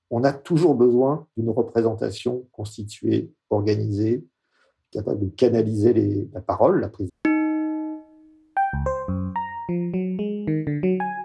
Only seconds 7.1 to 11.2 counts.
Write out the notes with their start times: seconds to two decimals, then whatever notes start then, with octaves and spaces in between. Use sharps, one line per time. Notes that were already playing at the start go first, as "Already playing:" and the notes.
7.25 D#4
8.57 G5
8.73 C#2
8.86 C5
9.08 F#2
9.36 A#5
9.69 F3
9.94 F#3
10.19 G#3
10.47 D#3
10.67 D3
10.83 F#3
11.00 G#5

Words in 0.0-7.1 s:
on a toujours besoin d'une représentation constituée, organisée, capable de canaliser la parole, la prise